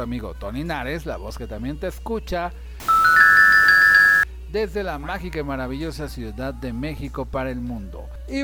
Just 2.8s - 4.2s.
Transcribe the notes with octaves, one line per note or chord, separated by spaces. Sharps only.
E6
F#6
A6
G#6
A6
A6
G#6
A6
G#6